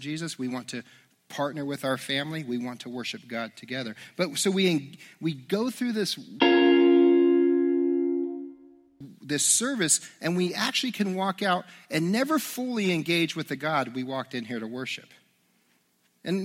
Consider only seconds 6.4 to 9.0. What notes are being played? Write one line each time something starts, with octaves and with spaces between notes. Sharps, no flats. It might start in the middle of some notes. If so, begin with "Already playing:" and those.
C#4 F4 A#4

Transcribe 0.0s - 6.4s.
Jesus, we want to partner with our family. We want to worship God together. But so we we go through this